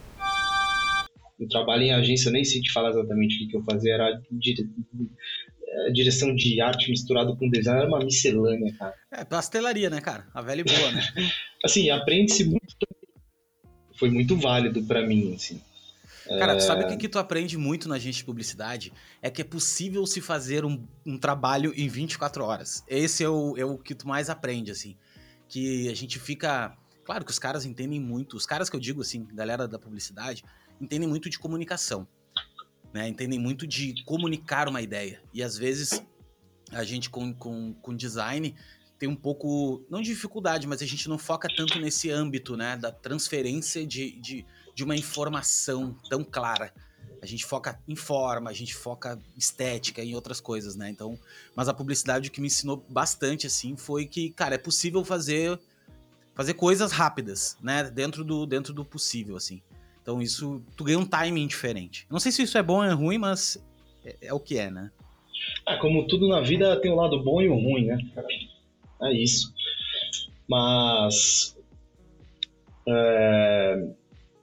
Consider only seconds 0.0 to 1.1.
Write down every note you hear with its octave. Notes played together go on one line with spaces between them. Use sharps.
G5 D6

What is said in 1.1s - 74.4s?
eu trabalho em agência, eu nem sei te falar exatamente o que, eu fazia, era dire... É, direção de arte misturado com design, era uma miscelânea, cara. É, pastelaria, né, cara? A velha e boa, né? assim, aprende-se muito. Foi muito válido para mim, assim. Cara, é... sabe o que, que tu aprende muito na agência de publicidade? É que é possível se fazer um, um trabalho em 24 horas. Esse é o, é o que tu mais aprende, assim. Que a gente fica. Claro que os caras entendem muito. Os caras que eu digo, assim, galera da publicidade, entendem muito de comunicação, né? Entendem muito de comunicar uma ideia. E às vezes a gente com, com, com design tem um pouco, não de dificuldade, mas a gente não foca tanto nesse âmbito, né? Da transferência de, de, de uma informação tão clara. A gente foca em forma, a gente foca estética e outras coisas, né? Então, mas a publicidade o que me ensinou bastante assim foi que, cara, é possível fazer fazer coisas rápidas, né? Dentro do dentro do possível, assim. Então isso, tu ganha um timing diferente. Não sei se isso é bom ou é ruim, mas é, é o que é, né? Ah, como tudo na vida tem o um lado bom e o um ruim, né? É isso. Mas. É,